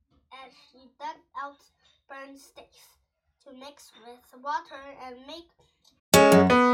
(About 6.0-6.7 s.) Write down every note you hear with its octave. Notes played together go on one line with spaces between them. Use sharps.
G#3 C#4
F#2
B3